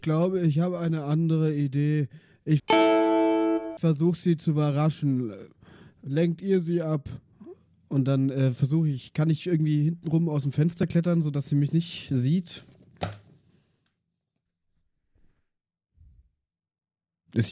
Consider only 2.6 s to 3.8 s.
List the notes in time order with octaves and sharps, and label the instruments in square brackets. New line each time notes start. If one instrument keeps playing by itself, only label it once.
[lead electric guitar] E4 A4